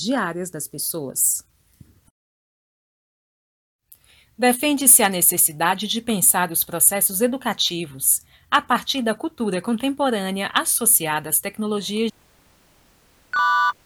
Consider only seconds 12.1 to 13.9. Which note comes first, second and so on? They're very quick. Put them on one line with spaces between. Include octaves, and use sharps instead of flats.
F#6 D6 B5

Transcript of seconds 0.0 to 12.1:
diárias das pessoas. Defende-se a necessidade de pensar os processos educativos a partir da cultura contemporânea associada às tecnologias